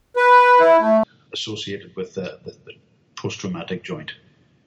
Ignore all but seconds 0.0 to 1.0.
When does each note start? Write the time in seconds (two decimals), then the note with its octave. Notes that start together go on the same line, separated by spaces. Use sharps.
0.16 B4
0.60 E4
0.80 A3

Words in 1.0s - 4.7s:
associated with the, the, the post-traumatic joint.